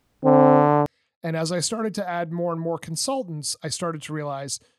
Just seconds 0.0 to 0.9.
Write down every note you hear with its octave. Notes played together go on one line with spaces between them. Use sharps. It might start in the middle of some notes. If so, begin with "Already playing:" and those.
D3 C4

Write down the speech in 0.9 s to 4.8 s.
And as I started to add more and more consultants, I started to realize